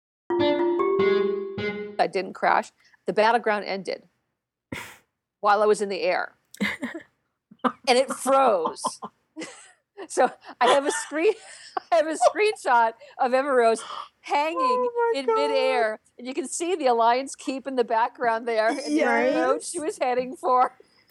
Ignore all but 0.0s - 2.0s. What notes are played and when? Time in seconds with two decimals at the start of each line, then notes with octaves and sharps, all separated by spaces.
0.30 F4
0.40 D4 D#4
0.59 F4
0.79 G4
1.00 G#3 G4
1.58 G#3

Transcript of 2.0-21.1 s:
I didn't crash. The battleground ended while I was in the air. and it froze. So I have a screen I have a screenshot of Everrose hanging Oh in God. midair. And you can see the Alliance Keep in the background there and Yes. the road she was heading for.